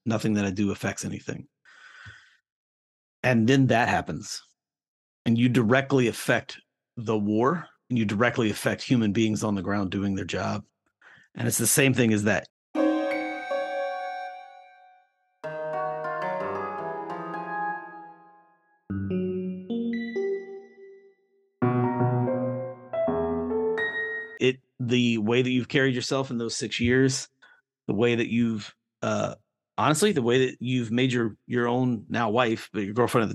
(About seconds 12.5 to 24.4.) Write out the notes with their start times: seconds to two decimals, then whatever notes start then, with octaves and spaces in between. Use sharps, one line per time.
12.75 D#4 C5 C#5 F#5 G5
13.11 C#7
13.51 C#5
15.44 D#3
15.73 F#4
16.04 F4
16.22 F#3
16.40 G2
16.55 G#4
16.78 E3
17.10 F3
17.34 G#5
18.90 G2
19.10 F#3
19.70 A#3
19.93 B6
20.16 G4
21.62 B2
21.84 A#5
22.00 B2
22.27 C5
22.93 E5
23.07 E2
23.50 A4
23.78 A#6